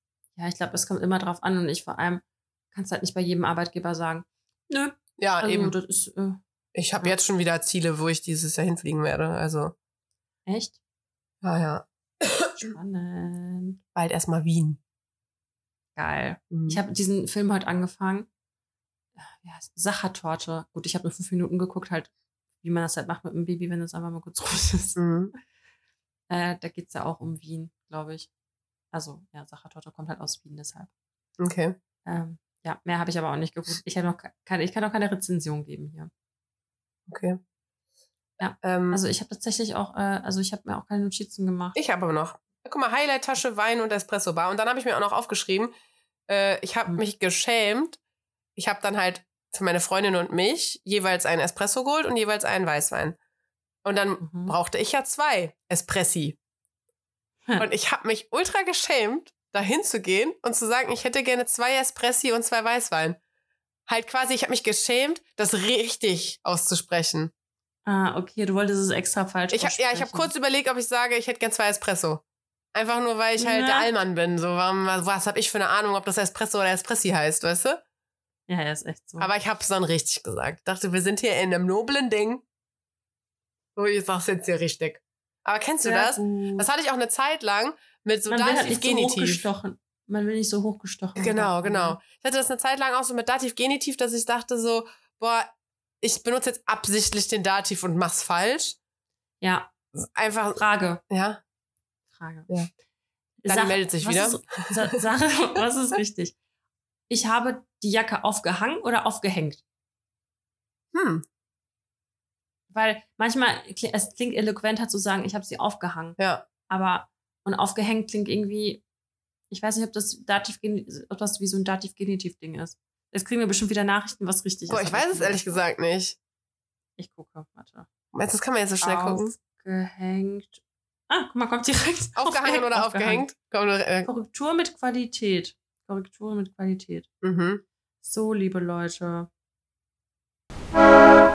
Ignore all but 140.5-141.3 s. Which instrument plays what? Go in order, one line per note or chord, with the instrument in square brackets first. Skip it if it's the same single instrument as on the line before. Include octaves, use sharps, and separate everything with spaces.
[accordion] G#3 C#4 E4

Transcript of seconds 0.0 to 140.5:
ja, ich glaube, es kommt immer drauf an und ich vor allem kannst halt nicht bei jedem Arbeitgeber sagen, nö, Ja, also eben. das ist äh, Ich habe ja. jetzt schon wieder Ziele, wo ich dieses Jahr hinfliegen werde. Also, echt ja, ja. spannend. Bald erstmal Wien. Geil. Mhm. Ich habe diesen Film heute angefangen. Heißt Sachertorte. Gut, ich habe nur fünf Minuten geguckt, halt, wie man das halt macht mit dem Baby, wenn es einfach mal kurz ruhig ist. Mhm. Äh, da geht's ja auch um Wien, glaube ich. Also, ja, Sachertorte kommt halt aus Wien, deshalb. Okay. Ähm, ja, mehr habe ich aber auch nicht geguckt. Ich, noch ke- keine, ich kann auch keine Rezension geben hier. Okay. Ja, Ähm, Also ich habe tatsächlich auch, äh, also ich habe mir auch keine Notizen gemacht. Ich habe aber noch. Guck mal, Highlight-Tasche, Wein und Espresso Bar. Und dann habe ich mir auch noch aufgeschrieben, äh, ich habe Hm. mich geschämt. Ich habe dann halt für meine Freundin und mich jeweils einen Espresso geholt und jeweils einen Weißwein. Und dann Mhm. brauchte ich ja zwei Espressi. Hm. Und ich habe mich ultra geschämt, dahin zu gehen und zu sagen, ich hätte gerne zwei Espressi und zwei Weißwein. Halt quasi, ich habe mich geschämt, das richtig auszusprechen. Ah, okay, du wolltest es extra falsch Ich hab, ja, ich habe kurz überlegt, ob ich sage, ich hätte gern zwei Espresso. Einfach nur, weil ich halt Ja. der Allmann bin. So, was habe ich für eine Ahnung, ob das Espresso oder Espressi heißt, weißt du? Ja, ja, ist echt so. Aber ich habe es dann richtig gesagt. Ich dachte, wir sind hier in einem noblen Ding. So, ich sag's jetzt hier richtig. Aber kennst du Sehr das? gut. Das hatte ich auch eine Zeit lang mit so Man halt Dativ so Genitiv. hochgestochen. Man will nicht so hochgestochen. Genau, werden. genau. Ich hatte das eine Zeit lang auch so mit Dativ Genitiv, dass ich dachte so, boah, ich benutze jetzt absichtlich den Dativ und mach's falsch. Ja, Einfach, Frage. ja. Frage. Ja. Dani Sach- meldet sich wieder. Ist, Sa Sache, was ist richtig? Ich habe die Jacke aufgehangen oder aufgehängt? Hm, Weil manchmal, es klingt eloquenter zu sagen, ich habe sie aufgehangen. ja. Aber, und aufgehängt klingt irgendwie, ich weiß nicht, ob das Dativ, ob das wie so ein Dativ-Genitiv-Ding ist. Jetzt kriegen wir bestimmt wieder Nachrichten, was richtig Boah, ist. ich aber weiß es ehrlich gesagt nicht. Ich gucke, warte. Meinst du, das kann man jetzt so schnell gucken? Aufgehängt. Ah, guck mal, kommt direkt. Aufgehangen oder aufgehängt? Komm, äh, Korrektur mit Qualität. Korrektur mit Qualität. mhm. So, liebe Leute.